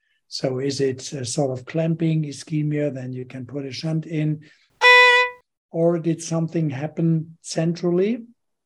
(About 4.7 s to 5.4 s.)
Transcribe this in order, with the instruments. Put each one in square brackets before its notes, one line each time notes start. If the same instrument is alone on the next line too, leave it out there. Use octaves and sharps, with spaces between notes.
[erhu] B4